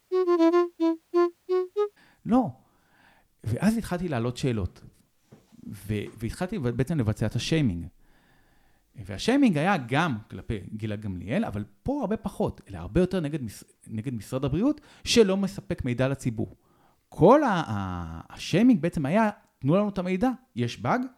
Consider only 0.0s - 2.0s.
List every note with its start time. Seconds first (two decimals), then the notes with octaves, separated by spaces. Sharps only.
0.11 F#4
0.26 F4
0.38 E4
0.52 F4
0.80 E4
1.14 F4
1.49 F#4
1.76 G#4